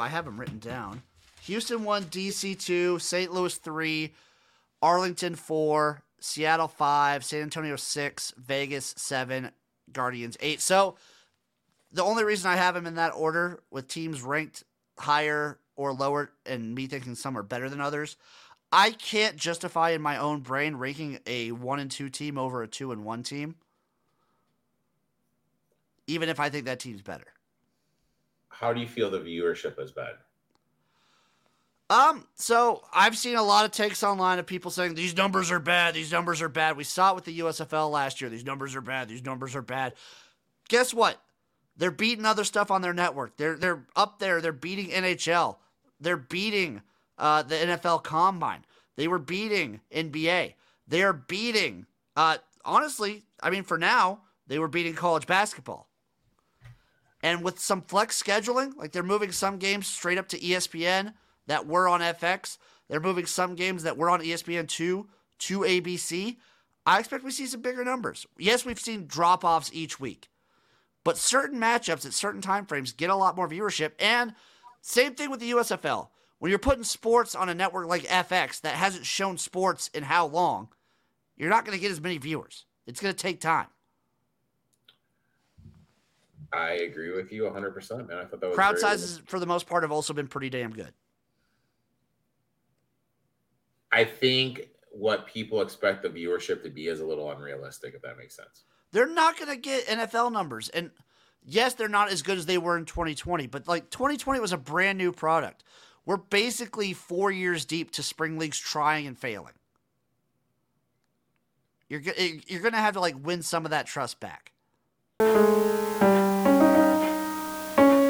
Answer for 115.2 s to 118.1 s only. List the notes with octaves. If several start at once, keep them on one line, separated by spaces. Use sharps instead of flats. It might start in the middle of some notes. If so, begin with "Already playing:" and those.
Already playing: A3
G#3
G3
C#4
D#4
D#4
C#4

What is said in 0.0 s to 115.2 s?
I have them written down. Houston one, DC two, St. Louis three, Arlington four, Seattle five, San Antonio six, Vegas seven, Guardians eight. So the only reason I have them in that order, with teams ranked higher or lower, and me thinking some are better than others, I can't justify in my own brain ranking a one and two team over a two and one team even if I think that team's better. How do you feel the viewership is been? Um, so I've seen a lot of takes online of people saying these numbers are bad, these numbers are bad. We saw it with the USFL last year. These numbers are bad, these numbers are bad. Guess what? They're beating other stuff on their network. They're they're up there. They're beating NHL. They're beating uh, the NFL Combine. They were beating NBA. They are beating. Uh, honestly, I mean, for now, they were beating college basketball. And with some flex scheduling, like they're moving some games straight up to ESPN that were on FX, they're moving some games that were on ESPN2 to ABC. I expect we see some bigger numbers. Yes, we've seen drop offs each week, But certain matchups at certain time frames get a lot more viewership. And same thing with the USFL. When you're putting sports on a network like FX that hasn't shown sports in how long, you're not going to get as many viewers. It's going to take time. I agree with you 100%, man. I thought that was crowd sizes for the most part have also been pretty damn good. I think what people expect the viewership to be is a little unrealistic, if that makes sense. They're not going to get NFL numbers. And yes, they're not as good as they were in 2020, but like 2020 was a brand new product. We're basically four years deep to spring leagues trying and failing. You're, eh, you're going to have to like win some of that trust back